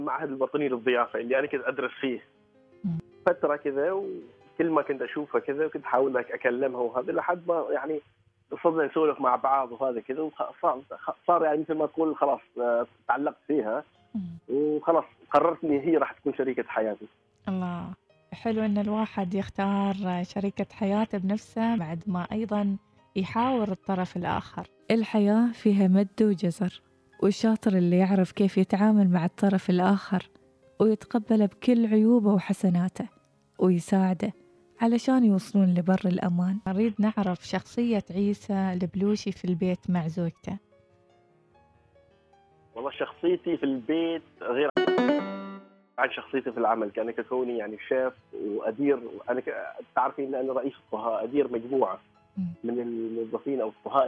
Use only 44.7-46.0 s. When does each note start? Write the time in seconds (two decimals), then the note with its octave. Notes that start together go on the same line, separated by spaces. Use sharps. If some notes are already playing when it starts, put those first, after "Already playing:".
44.77 F#4
44.87 F#4
44.98 B3
45.08 D4
45.19 G3